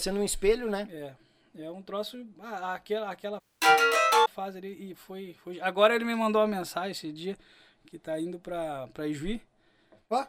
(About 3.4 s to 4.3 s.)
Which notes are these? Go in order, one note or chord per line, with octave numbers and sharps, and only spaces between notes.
E4 G4 A#4 D5
C#4 A#4
C5 D#5 E5
A#3 A5 C#6